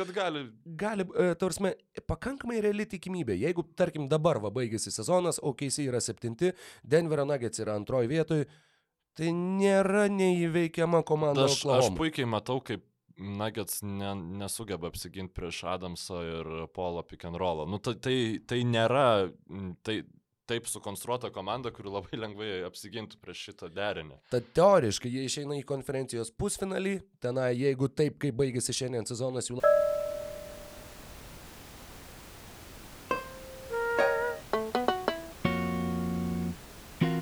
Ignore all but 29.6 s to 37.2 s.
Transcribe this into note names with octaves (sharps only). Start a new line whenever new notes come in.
D5 D#5 E6
C5
A#4
C#5 D#5 G5
A3
B3
F#4
E4
F2 A#3 F4 F#4 C#5
E3 C4 F4 F#4 A#4 F5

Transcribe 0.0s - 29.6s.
Kad gali. Gali, uh, tarsi, pakankamai reali tikimybė. Jeigu, tarkim, dabar va baigėsi sezonas, OKC yra septinti, Denverio Nuggets yra antroji vietoje, tai nėra neįveikiama komanda. Aš, Oklahoma. aš puikiai matau, kaip Nuggets ne, nesugeba apsiginti prieš Adamsą ir Polo pick and rollą. Nu, tai, tai, tai nėra, tai, taip sukonstruota komanda, kuri labai lengvai apsigintų prieš šitą derinį. Tad teoriškai jie išeina į konferencijos pusfinalį, tenai jeigu taip, kaip baigėsi šiandien sezonas, jų